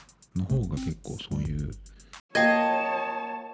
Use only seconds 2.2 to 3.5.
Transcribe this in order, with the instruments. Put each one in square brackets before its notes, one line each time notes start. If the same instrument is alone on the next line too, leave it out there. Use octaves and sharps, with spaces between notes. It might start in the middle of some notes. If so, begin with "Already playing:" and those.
[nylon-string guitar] A#3 F4 C5 [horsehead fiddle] C#5 A5 [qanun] D#5 [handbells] G5 G#6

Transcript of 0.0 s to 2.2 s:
の方が結構そういう